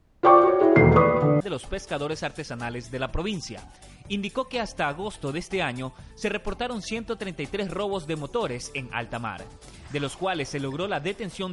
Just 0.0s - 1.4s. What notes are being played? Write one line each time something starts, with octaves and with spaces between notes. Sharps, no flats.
F4 C5 D5 G5 C#6 D6
F#4 C#5
E4 F#4 G#4
E1 D#2 B2 A3 A#3 C7
B4 D5 C#6 D#6
D3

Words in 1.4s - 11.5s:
de los pescadores artesanales de la provincia. Indicó que hasta agosto de este año se reportaron 133 robos de motores en alta mar, de los cuales se logró la detención